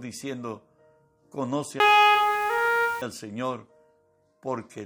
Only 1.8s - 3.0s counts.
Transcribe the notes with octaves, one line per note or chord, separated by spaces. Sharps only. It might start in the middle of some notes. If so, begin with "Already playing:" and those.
Already playing: G#4
G#4
A#4